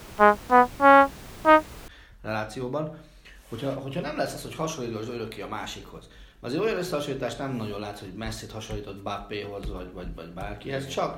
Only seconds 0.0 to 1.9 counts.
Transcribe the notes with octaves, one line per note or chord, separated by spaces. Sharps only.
G#3
B3
C#4
D#4